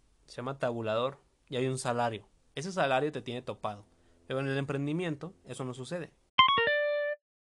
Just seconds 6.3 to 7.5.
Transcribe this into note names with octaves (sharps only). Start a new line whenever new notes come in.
C6
C#6
A#4
D5